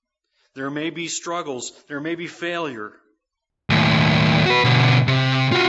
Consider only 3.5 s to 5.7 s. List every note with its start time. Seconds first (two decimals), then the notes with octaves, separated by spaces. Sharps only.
3.70 D#2 A2
4.46 F#4 B4
4.64 B2 D3
5.08 C3
5.52 F4 F#4